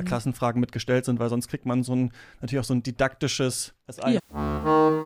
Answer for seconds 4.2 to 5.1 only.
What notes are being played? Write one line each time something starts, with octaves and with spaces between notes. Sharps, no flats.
D2
D#3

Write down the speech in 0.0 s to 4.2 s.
Klassenfragen mitgestellt sind, weil sonst kriegt man so ein natürlich auch so ein didaktisches, das allen ja.